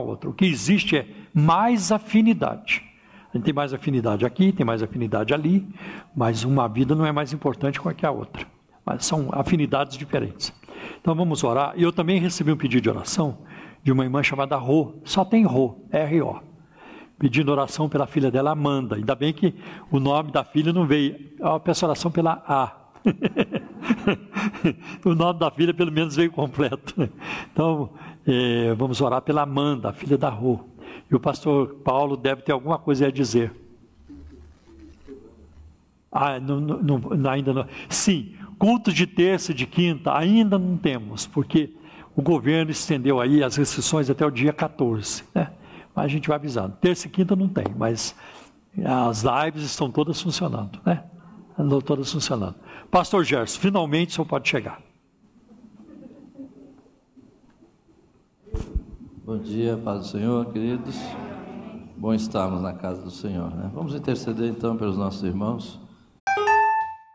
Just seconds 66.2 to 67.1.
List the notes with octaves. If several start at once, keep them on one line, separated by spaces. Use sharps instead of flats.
G5
G#4
A5